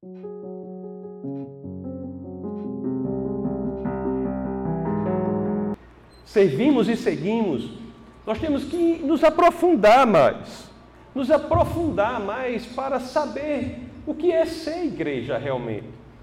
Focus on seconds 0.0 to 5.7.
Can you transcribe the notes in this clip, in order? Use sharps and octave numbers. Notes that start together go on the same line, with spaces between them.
F#3
G#4
F#3
F#3
G#4
G#4
C#3
C#3
F#2
C4
C4
F#3
G#3
C3
C3
C2
G#3
C2
C2
C2
C3
C2
C2
E3
G#2
F#3
G#2
G#2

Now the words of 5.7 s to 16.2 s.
servimos e seguimos, Nós temos que nos aprofundar mais, nos aprofundar mais para saber o que é ser igreja realmente.